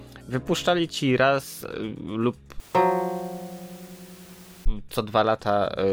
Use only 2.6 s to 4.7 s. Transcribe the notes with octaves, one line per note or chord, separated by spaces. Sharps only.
F3 F#3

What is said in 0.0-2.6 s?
Wypuszczali ci raz y, lub